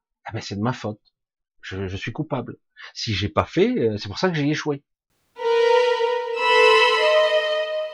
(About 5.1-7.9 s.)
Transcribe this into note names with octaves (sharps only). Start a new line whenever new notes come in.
A#4 B4
A4 B4 B5 C6 E6
D#5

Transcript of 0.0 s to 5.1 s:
eh ben c'est de ma faute. Je, suis coupable. Si j'ai pas fait, euh, c'est pour ça que j'ai échoué.